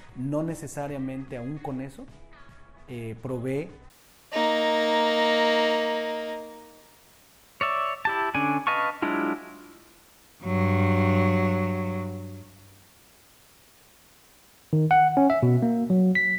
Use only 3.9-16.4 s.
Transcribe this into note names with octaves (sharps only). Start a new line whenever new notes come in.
A#3 D#4
C#5 D5 E5
E4 G4 A5
D3 C#4 D4 G#5
B4 D#5 F5 A5 C#6
F#3 G#3 D4 E4 F4
G2 F#3
D#3
F#5
C#4
E5
B2
A#3
F#3
B6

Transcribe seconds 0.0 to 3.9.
no necesariamente aún con eso eh, provee